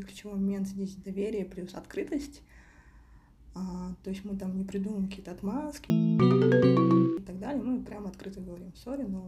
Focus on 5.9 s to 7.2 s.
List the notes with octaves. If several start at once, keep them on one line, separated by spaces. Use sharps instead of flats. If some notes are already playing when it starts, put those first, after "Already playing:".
Already playing: E3 A3 E4
C3 F#3 B3 F#4
G4
A4
B4
C3 F#3 C4 F#4
E4
E4